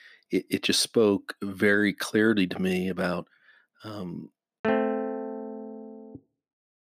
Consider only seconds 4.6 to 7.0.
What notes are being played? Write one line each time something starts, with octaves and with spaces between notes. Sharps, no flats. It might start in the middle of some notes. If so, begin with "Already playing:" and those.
A3 C4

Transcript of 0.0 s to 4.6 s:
it, it, just spoke very clearly to me about um,